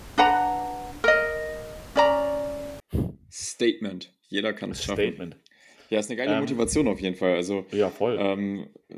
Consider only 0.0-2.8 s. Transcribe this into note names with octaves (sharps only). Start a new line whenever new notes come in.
D4 B4 F#5 A#5
A#4 D#5
C#4 D5 A#5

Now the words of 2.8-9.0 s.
Statement. Jeder kann es schaffen. Statement. Ja, ist eine geile ähm, Motivation auf jeden Fall. Also, ja, voll. Ähm,